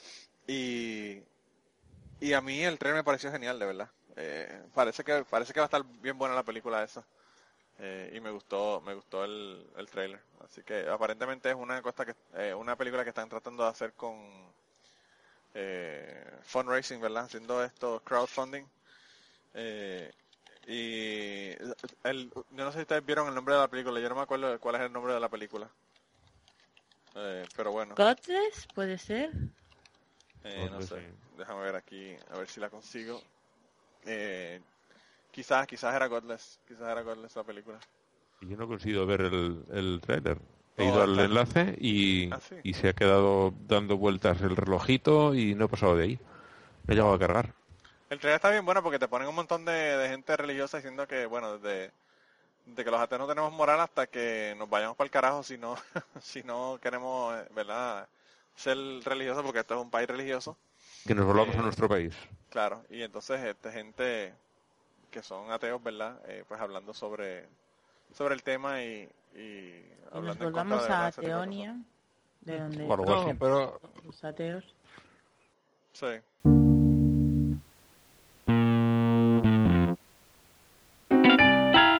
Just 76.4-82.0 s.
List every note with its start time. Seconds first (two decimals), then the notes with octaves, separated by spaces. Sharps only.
76.45 D#2 D3 A#3 D4
78.48 A#2
79.44 A2
79.65 F2
81.11 C4 D#4 F#4
81.25 B3 F5
81.39 C2 D5 G#5 D7
81.74 E4 F5 G5 A#5 G#6